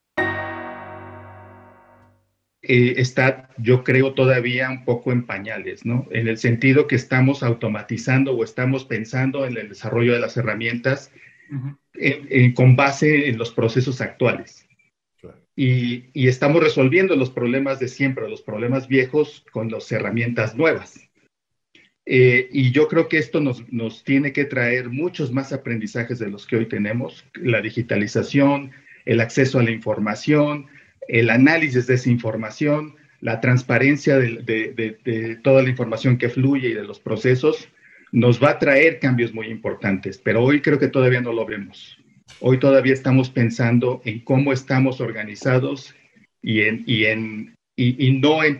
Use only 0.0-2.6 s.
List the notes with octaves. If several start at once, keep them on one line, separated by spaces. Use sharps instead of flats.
G1 E4 F#4 D#5 G5 A#6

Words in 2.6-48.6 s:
eh, está, yo creo, todavía un poco en pañales, ¿no? En el sentido que estamos automatizando o estamos pensando en el desarrollo de las herramientas uh -huh. con base en los procesos actuales. Claro. Y, y, estamos resolviendo los problemas de siempre, los problemas viejos, con las herramientas nuevas. Eh, y yo creo que esto nos, nos tiene que traer muchos más aprendizajes de los que hoy tenemos, la digitalización, el acceso a la información, el análisis de esa información, la transparencia de, toda la información que fluye y de los procesos, nos va a traer cambios muy importantes, pero hoy creo que todavía no lo vemos. Hoy todavía estamos pensando en cómo estamos organizados y, en, y, en, y no en